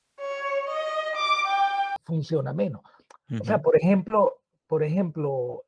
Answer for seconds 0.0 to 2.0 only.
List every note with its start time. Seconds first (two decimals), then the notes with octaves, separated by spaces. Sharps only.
0.20 C#5
0.68 D#5
1.16 D6
1.47 G5